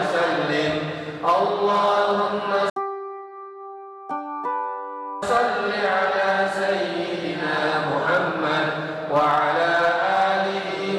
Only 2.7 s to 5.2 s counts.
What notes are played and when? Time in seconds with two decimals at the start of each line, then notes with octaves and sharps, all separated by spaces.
2.76 G4
4.09 D4 G5
4.44 B4 A5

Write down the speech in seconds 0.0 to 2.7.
sallim Allahumma